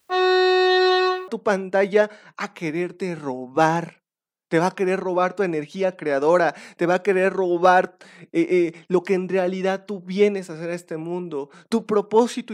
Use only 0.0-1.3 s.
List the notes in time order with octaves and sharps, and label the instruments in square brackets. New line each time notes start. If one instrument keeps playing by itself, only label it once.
[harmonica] F#4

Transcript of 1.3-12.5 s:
tu pantalla a quererte robar. Te va a querer robar tu energía creadora, te va a querer robar eh, eh, lo que en realidad tú vienes a hacer a este mundo, tu propósito